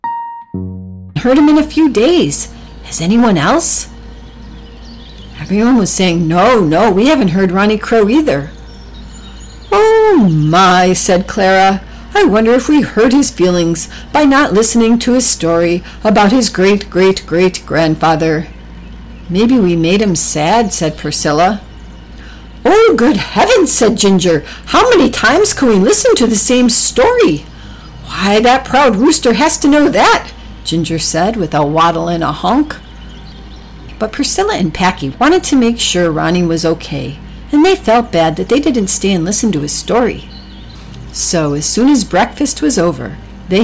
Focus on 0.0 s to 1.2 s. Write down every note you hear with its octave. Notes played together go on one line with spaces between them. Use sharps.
A#5
F#2